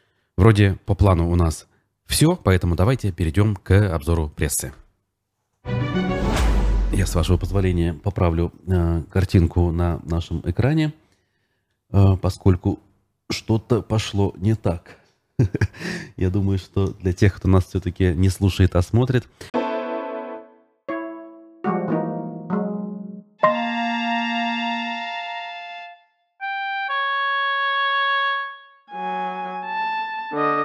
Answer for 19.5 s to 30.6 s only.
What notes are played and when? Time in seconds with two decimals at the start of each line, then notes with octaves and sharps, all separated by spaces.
19.54 B3 C#4 E4 A4 C5 A5
20.89 E4 C#5
21.64 F3 G3 G#3 F#4
21.88 E3 A#3 D#4
22.50 F#3 G#3
23.43 A#3 D#5 F5 A5 A#5 C6 A#6
26.41 G5
26.89 C#5
28.91 F#3 G#5
29.66 A5
30.33 D3 D#5